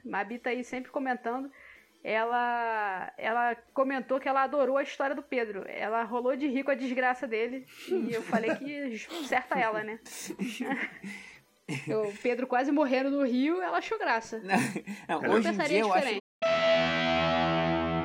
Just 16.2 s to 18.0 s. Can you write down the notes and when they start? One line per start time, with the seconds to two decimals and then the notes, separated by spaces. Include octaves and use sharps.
16.43 E2 E5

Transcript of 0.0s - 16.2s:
Mabi tá aí sempre comentando. Ela, ela comentou que ela adorou a história do Pedro. Ela rolou de rir com a desgraça dele. E eu falei que certa ela, né? o Pedro quase morrendo no rio, ela achou graça. Não, Eu hoje em dia eu acho diferente.